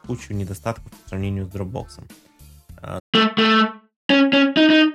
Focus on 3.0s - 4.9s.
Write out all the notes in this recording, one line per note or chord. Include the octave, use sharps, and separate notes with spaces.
A3
A3
C#4
C#4
D#4
D#4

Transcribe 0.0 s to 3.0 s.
кучу недостатков по сравнению с Dropbox. А,